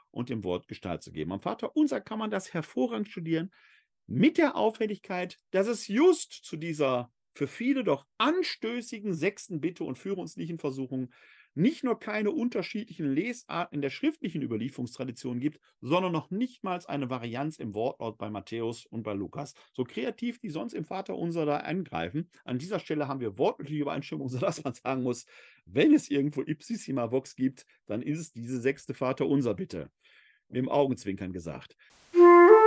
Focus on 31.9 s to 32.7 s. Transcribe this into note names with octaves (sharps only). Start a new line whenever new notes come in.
F4
A4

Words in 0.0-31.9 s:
und dem Wort Gestalt zu geben. Am Vater unser kann man das hervorragend studieren, mit der Auffälligkeit, dass es just zu dieser für viele doch anstößigen sechsten Bitte und führe uns nicht in Versuchung nicht nur keine unterschiedlichen Lesarten in der schriftlichen Überlieferungstradition gibt, sondern noch nicht mal eine Varianz im Wortlaut bei Matthäus und bei Lukas. So kreativ die sonst im Vater unser da eingreifen. An dieser Stelle haben wir wortliche Übereinstimmung, sodass man sagen muss, wenn es irgendwo Ipsissima Vox gibt, dann ist es diese sechste Vater unser bitte. Dem Augenzwinkern gesagt.